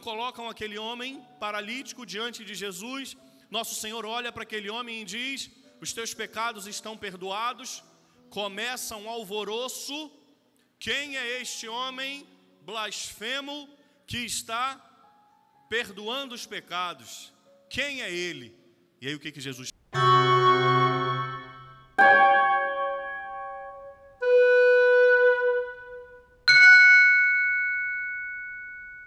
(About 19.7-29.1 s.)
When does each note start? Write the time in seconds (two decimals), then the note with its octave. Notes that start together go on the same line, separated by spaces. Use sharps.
19.94 C3 F#4 C#6 E6 G6 A6
21.98 C#5 G5
24.22 B4
26.48 F#6 C#7